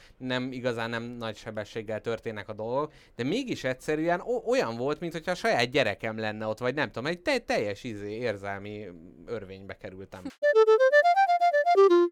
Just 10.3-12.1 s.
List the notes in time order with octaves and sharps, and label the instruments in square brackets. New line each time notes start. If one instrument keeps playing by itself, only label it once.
[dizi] D5
A4
A4
C5
D5
F5
G5
F5
F5
D5
F5
G4
F4